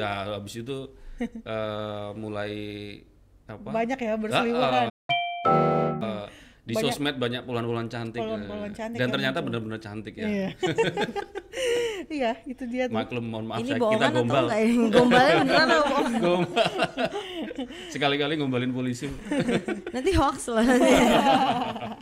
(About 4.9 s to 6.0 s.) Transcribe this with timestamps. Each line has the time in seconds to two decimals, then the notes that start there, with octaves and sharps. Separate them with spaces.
5.09 F5 D7 G7
5.45 E2 D#3 F#3 A#3 G5 E6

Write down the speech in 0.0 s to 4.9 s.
ya habis itu eh, mulai apa? Banyak ya, berseliweran.